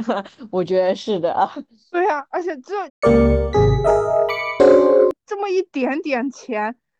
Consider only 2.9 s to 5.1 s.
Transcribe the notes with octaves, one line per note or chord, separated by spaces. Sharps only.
C#2 A#3 G4 A#4 D5 C#7
G#1 C3 G#4 B6
G#4 A#4 D#5 E5
B5 D6 C#7
C#4 D4 F#4 G#4 C5